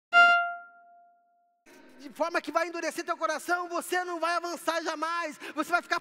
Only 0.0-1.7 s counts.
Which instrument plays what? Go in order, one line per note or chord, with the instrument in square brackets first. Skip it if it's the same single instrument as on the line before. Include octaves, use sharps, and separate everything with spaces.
[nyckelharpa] F5